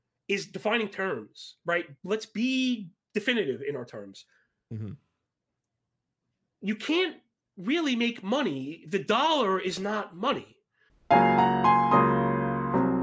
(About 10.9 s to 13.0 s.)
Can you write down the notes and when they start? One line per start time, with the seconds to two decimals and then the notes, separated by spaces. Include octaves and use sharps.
11.11 C#2 C#3 F#3 A#3 F5 G#5
11.38 F#5 A#5
11.64 G#5 C6
11.91 C#2 C#3 F#3 A#3 C6 D#6
12.73 C2 C3 F#3 C4